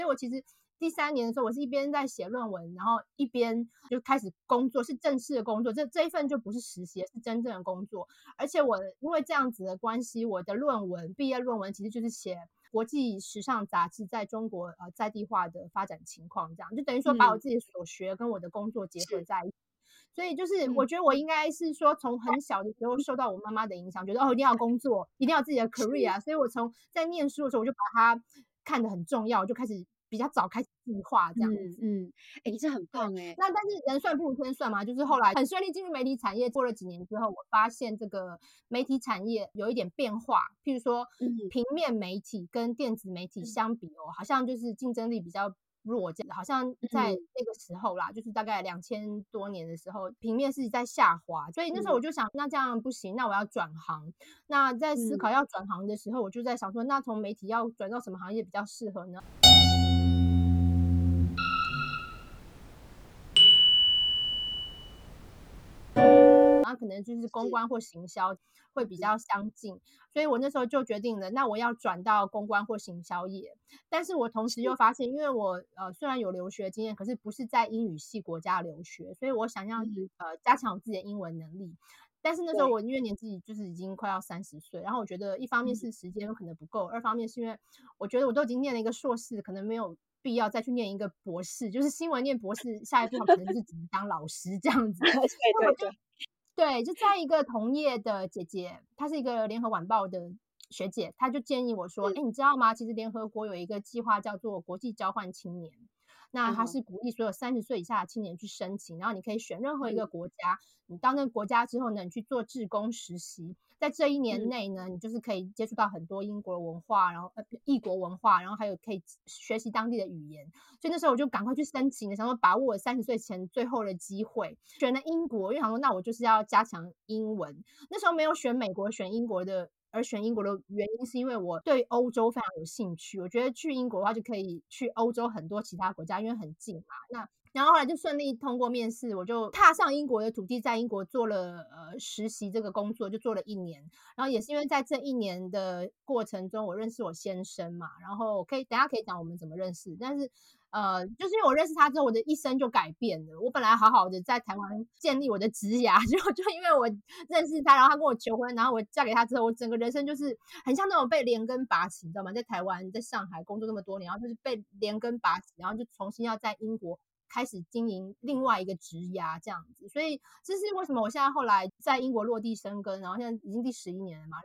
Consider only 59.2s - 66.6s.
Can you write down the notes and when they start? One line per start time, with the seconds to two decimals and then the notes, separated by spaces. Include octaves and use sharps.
59.44 F2 F#5
61.38 E6 F6
63.36 F#7
65.96 B3 D4 C#5 D5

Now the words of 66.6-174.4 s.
那可能就是公关或行销会比较相近，所以我那时候就决定了，那我要转到公关或行销业。但是我同时又发现，因为我呃虽然有留学经验，可是不是在英语系国家留学，所以我想要呃加强我自己的英文能力。但是那时候我因为年纪就是已经快要三十岁，然后我觉得一方面是时间可能不够，二方面是因为我觉得我都已经念了一个硕士，可能没有必要再去念一个博士，就是新闻念博士，下一步可能就是只能当老师这样子。对对对，对，就在一个同业的姐姐，她是一个联合晚报的学姐，她就建议我说：“哎，你知道吗？其实联合国有一个计划叫做国际交换青年。”那它是鼓励所有三十岁以下的青年去申请，然后你可以选任何一个国家，你到那个国家之后呢，你去做志工实习，在这一年内呢，你就是可以接触到很多英国文化，然后呃异国文化，然后还有可以学习当地的语言。所以那时候我就赶快去申请，想说把握我三十岁前最后的机会，选了英国，因为想说那我就是要加强英文。那时候没有选美国，选英国的。而选英国的原因是因为我对欧洲非常有兴趣，我觉得去英国的话就可以去欧洲很多其他国家，因为很近嘛。那然后后来就顺利通过面试，我就踏上英国的土地，在英国做了呃实习这个工作，就做了一年。然后也是因为在这一年的过程中，我认识我先生嘛，然后可以等下可以讲我们怎么认识，但是。呃，就是因为我认识他之后，我的一生就改变了。我本来好好的在台湾建立我的职涯， 就就因为我认识他，然后他跟我求婚，然后我嫁给他之后，我整个人生就是很像那种被连根拔起，你知道吗？在台湾，在上海工作那么多年，然后就是被连根拔起，然后就重新要在英国。开始经营另外一个职涯这样子，所以这是为什么我现在后来在英国落地生根，然后现在已经第十一年了嘛。